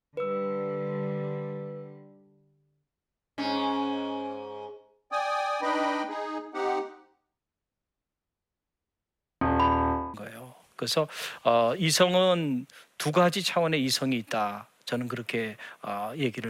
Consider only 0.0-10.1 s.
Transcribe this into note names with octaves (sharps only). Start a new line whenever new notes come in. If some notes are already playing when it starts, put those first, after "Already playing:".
D3 G3 B4 E6
G#2 C#4
D5 G5 G#5 D#6
D4 D#4 B4 D#5 G5 B5
D#4 G#4
C4 D#4 G4 F#5
D#1
B5